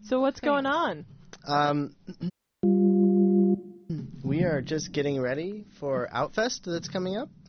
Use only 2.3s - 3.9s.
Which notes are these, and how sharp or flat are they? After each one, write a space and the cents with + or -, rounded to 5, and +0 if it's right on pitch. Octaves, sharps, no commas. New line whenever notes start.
G3 +0 F4 +0